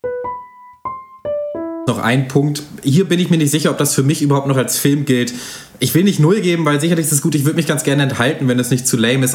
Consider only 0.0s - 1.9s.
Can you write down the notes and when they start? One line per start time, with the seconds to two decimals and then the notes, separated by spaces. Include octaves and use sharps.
0.04 B4
0.24 B5
0.85 C6
1.25 D5
1.55 E4